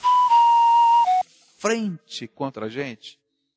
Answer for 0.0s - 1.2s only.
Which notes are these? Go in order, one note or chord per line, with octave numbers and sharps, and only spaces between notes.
B5
A#5
F#5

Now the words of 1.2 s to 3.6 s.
frente contra a gente,